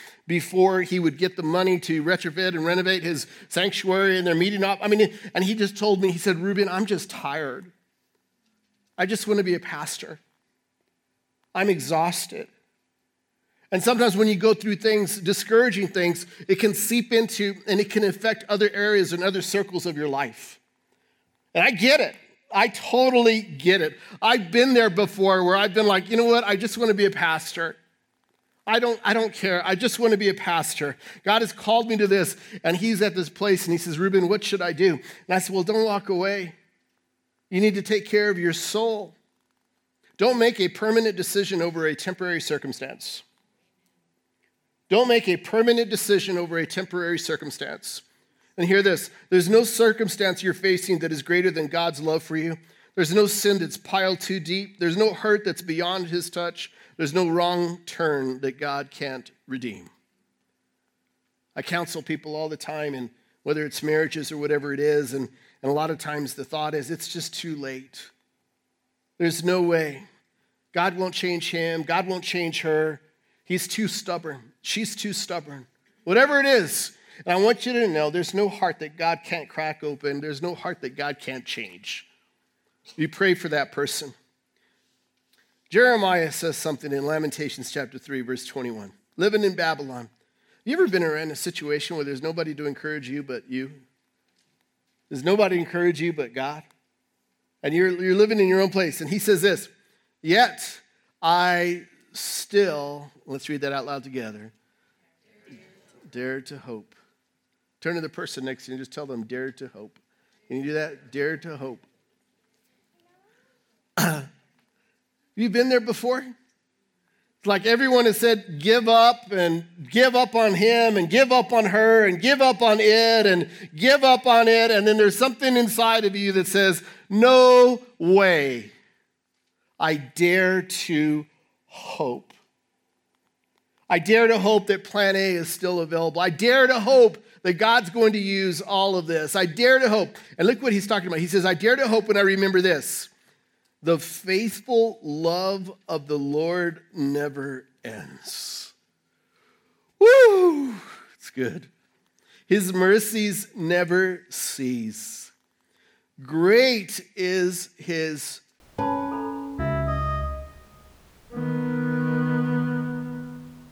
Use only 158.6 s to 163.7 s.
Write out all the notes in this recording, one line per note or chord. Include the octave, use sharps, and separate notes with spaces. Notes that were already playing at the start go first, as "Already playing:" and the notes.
C#4 B4 A5 C6
A4 A#5 B5
C#2 E4 F#4 E5
D#5
D#3 B3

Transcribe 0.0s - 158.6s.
before he would get the money to retrofit and renovate his sanctuary and their meeting up. I mean, and he just told me, he said, Ruben, I'm just tired. I just want to be a pastor. I'm exhausted. And sometimes when you go through things, discouraging things, it can seep into and it can affect other areas and other circles of your life. And I get it. I totally get it. I've been there before where I've been like, you know what? I just want to be a pastor. I don't, I don't care. I just want to be a pastor. God has called me to this, and He's at this place, and He says, Ruben, what should I do? And I said, Well, don't walk away. You need to take care of your soul. Don't make a permanent decision over a temporary circumstance. Don't make a permanent decision over a temporary circumstance. And hear this there's no circumstance you're facing that is greater than God's love for you. There's no sin that's piled too deep. There's no hurt that's beyond his touch. There's no wrong turn that God can't redeem. I counsel people all the time, and whether it's marriages or whatever it is, and, and a lot of times the thought is it's just too late. There's no way. God won't change him, God won't change her. He's too stubborn. She's too stubborn. Whatever it is, and I want you to know there's no heart that God can't crack open, there's no heart that God can't change. You pray for that person. Jeremiah says something in Lamentations chapter 3, verse 21. Living in Babylon. You ever been in a situation where there's nobody to encourage you but you? There's nobody to encourage you but God? And you're, you're living in your own place. And he says this, Yet I still, let's read that out loud together, dare to hope. Turn to the person next to you and just tell them, dare to hope. Can you do that? Dare to hope. You been there before? It's like everyone has said, give up and give up on him and give up on her and give up on it and give up on it. And then there's something inside of you that says, no way. I dare to hope. I dare to hope that plan A is still available. I dare to hope that God's going to use all of this. I dare to hope. And look what he's talking about. He says, I dare to hope when I remember this the faithful love of the Lord never ends. Woo! It's good. His mercies never cease. Great is his